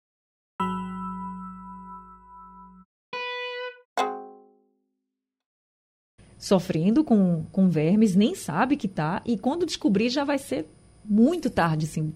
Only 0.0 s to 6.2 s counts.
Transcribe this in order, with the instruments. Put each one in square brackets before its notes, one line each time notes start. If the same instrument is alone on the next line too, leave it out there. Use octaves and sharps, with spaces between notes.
[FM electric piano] G#1 F#3 B5 E6
[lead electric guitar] B4
[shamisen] G#3 C4 F#4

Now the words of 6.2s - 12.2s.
sofrendo com, com vermes, nem sabe que está, e quando descobrir já vai ser muito tarde, sim.